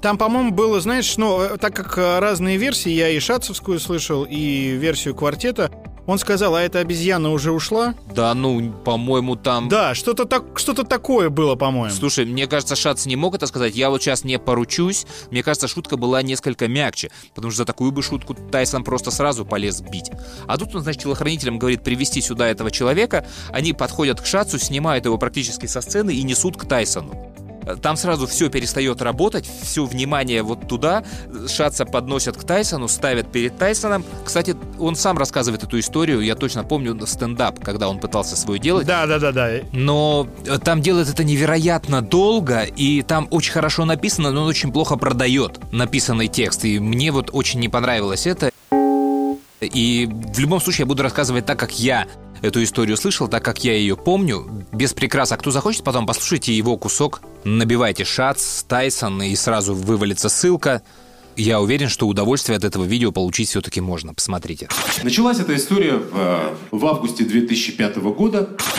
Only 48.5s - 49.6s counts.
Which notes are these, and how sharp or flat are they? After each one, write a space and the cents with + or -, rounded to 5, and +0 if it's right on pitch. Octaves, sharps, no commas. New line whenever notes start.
C#4 +0 G#4 +15 G5 +0